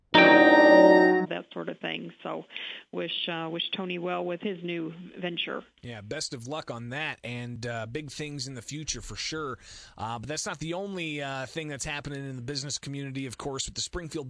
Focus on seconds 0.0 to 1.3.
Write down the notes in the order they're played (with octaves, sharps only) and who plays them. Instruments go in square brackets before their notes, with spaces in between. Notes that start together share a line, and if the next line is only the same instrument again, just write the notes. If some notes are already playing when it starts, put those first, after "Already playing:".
[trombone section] A1 D4 [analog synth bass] F#3 [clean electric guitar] D#4 G5 [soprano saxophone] A#5